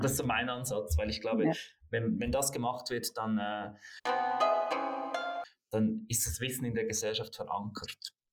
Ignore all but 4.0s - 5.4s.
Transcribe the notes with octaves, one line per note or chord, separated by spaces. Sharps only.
B2 B3 C4
G#4 D#5 E5
E3 C4 C#4
F5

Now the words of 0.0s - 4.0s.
das ist so mein Ansatz, weil ich glaube, ja. wenn, wenn das gemacht wird, dann, äh,